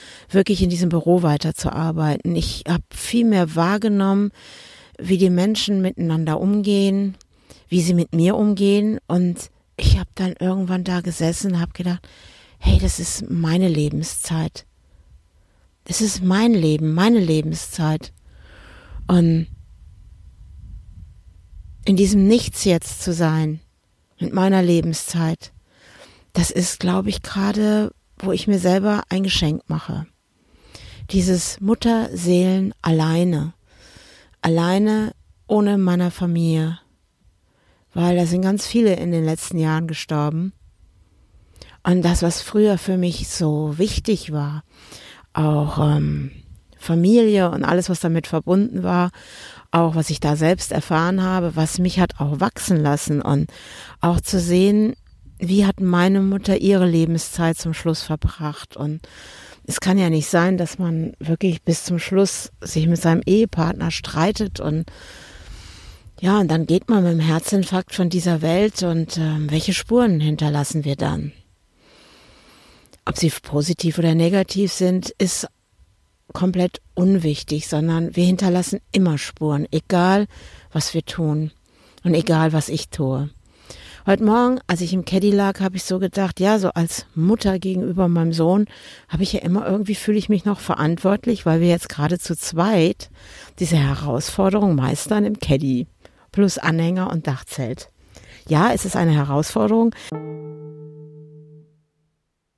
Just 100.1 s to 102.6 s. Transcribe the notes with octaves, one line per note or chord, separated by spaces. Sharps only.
D#3 A4